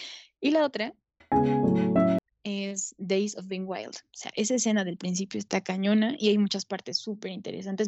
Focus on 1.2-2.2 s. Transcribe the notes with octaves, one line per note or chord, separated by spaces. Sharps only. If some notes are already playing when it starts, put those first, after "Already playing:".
C#3 G#3 B3 G#5
A2 F#3 A3
A2 F#3 C#4 E5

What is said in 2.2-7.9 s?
es Days of Being Wild. O sea, esa escena del principio está cañona y hay muchas partes súper interesantes.